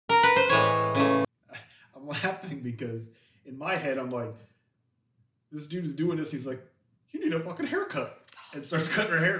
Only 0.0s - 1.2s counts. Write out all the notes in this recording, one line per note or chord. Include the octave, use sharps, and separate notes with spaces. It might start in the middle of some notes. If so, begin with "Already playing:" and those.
A#4
B4
C5
A2 E3 G#3 C#5
C#3 E3 A3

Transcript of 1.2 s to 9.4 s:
I'm laughing because in my head, I'm like, this dude is doing this. He's like, you need a fucking haircut. And starts cutting her hair.